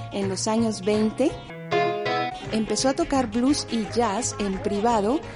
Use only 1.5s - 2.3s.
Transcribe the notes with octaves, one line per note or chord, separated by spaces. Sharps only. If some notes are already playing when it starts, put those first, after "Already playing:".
Already playing: E3
G#3 F4
B3 E4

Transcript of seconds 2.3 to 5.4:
empezó a tocar blues y jazz en privado